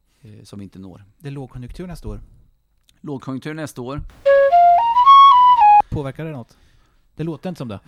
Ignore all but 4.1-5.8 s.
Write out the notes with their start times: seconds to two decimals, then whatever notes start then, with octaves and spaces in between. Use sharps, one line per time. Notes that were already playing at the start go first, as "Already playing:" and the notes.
4.25 C#5
4.51 F5
4.78 A#5
4.94 B5
5.05 C#6
5.31 B5
5.57 A#5
5.61 G#5